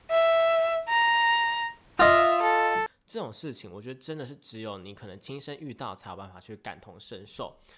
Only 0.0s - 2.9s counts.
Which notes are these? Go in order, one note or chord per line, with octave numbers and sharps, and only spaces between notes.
E5
A#5
F4 D#5 E5
A4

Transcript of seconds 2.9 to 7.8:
这种事情，我觉得真的是只有你可能亲身遇到，才有办法去感同身受。